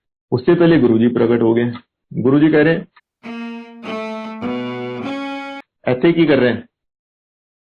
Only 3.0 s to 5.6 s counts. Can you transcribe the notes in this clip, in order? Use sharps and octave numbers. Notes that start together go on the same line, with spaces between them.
A#3
A3
B2
C#4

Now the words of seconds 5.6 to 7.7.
ऐसे की कर रहे हैं?